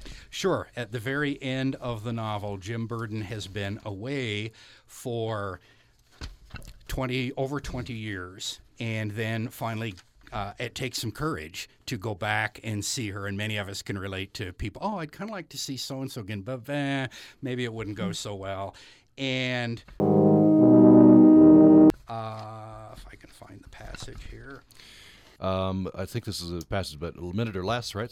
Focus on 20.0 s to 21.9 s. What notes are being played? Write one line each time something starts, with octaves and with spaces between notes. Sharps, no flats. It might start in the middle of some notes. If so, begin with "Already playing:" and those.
Already playing: G#2 D#3 G3
D#4
B2 G3
E2 D#3 G3